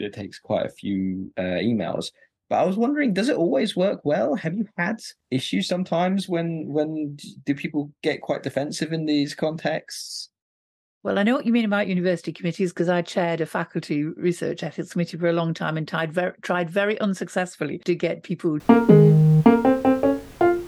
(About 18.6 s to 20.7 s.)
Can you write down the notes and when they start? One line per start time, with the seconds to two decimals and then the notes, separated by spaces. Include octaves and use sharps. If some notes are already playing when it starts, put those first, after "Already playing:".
18.69 A#3
18.89 D#3 G#3
19.46 A#3
19.65 C4
19.85 C4
20.03 C#4
20.41 F4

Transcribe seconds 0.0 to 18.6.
It takes quite a few uh, emails. But I was wondering, does it always work well? Have you had issues sometimes when when do people get quite defensive in these contexts? Well, I know what you mean about university committees because I chaired a faculty research ethics committee for a long time and tried very, tried very unsuccessfully to get people